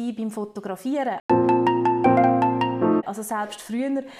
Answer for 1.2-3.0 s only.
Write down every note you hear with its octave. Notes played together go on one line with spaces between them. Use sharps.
A#2 F3 C4 A5
A5
A#5
A5
A#2 F3 C4 G5
F5
G5
A5
A#5
F3 A3 D#4